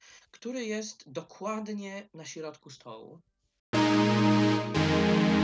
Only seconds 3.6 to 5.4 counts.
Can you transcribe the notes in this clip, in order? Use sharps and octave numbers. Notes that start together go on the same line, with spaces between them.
A#2 G#3 D#4
F2 D#3 G#3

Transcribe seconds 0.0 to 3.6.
który jest dokładnie na środku stołu.